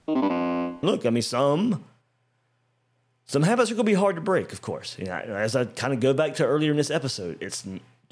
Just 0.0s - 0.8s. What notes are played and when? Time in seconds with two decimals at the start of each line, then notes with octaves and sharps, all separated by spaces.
0.08 D#3
0.15 C3
0.22 G2
0.29 F2